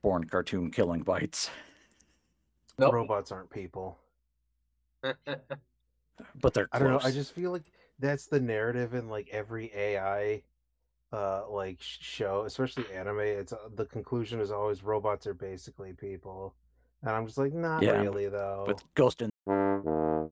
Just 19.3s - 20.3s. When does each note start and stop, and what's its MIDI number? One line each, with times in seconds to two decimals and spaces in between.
19.48 19.75 43
19.84 20.24 39